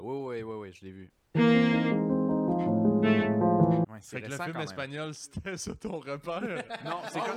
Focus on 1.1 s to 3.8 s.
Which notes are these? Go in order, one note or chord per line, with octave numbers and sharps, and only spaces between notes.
E3 A#3
C4
D#4
G#3
C4
D#4
F3
A2
G#3
A2 A3
A2
F3
E3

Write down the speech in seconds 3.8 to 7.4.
Ouais, c'est Fait que le film espagnol, c'était ça ton repère? Non, c'est quand...